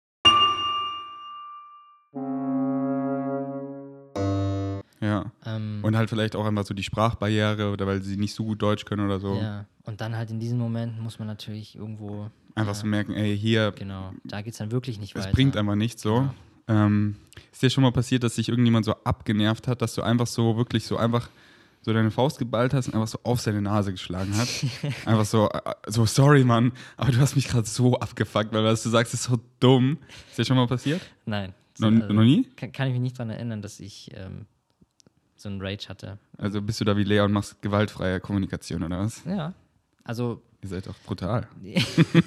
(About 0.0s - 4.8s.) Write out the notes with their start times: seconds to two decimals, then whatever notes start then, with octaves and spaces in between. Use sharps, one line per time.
0.25 D6 F7
2.15 C#3 C4
4.16 G2